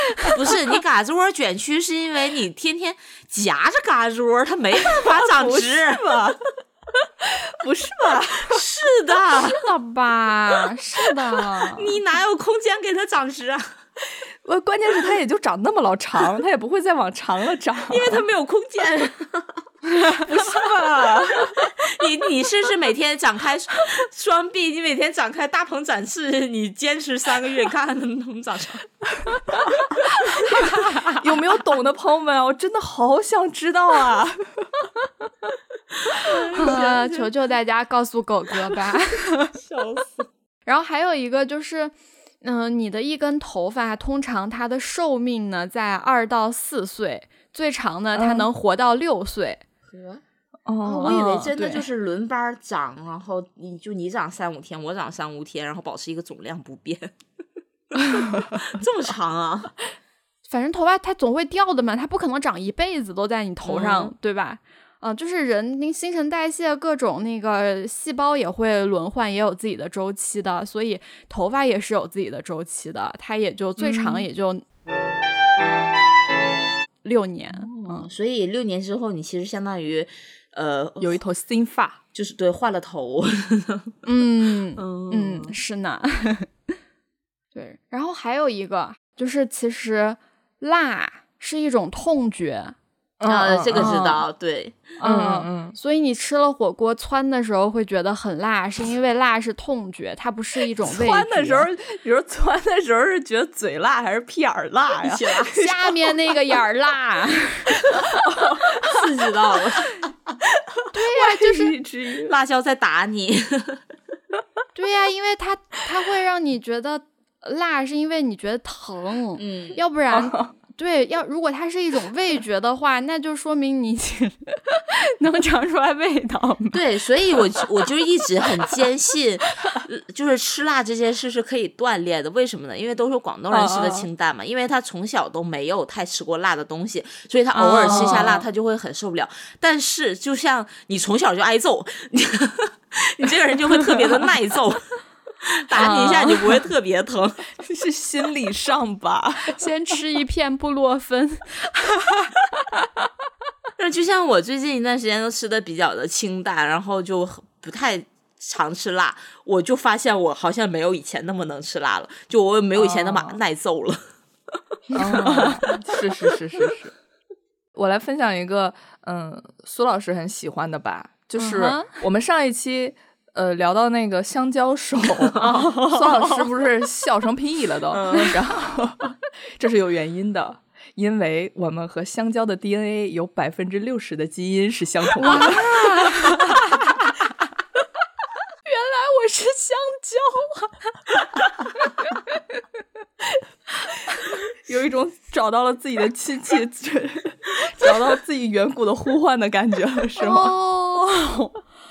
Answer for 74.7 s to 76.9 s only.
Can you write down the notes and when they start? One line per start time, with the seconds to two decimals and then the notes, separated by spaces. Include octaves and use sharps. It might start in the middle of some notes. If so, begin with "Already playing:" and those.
74.87 F#2 C#3 E3 A5
75.23 G5
75.58 G2 E3 G3 A5
75.94 B5
76.29 C#3 E3 A3 C#4 A5